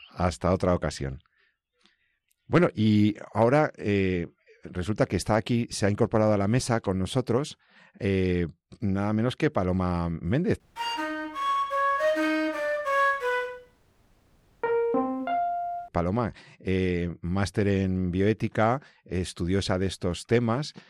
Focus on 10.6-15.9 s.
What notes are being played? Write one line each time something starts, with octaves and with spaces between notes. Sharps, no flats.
A#5
D#4
C#6
C#5
D#5
D#4
D5
C#5
B4
A#4
C4
F5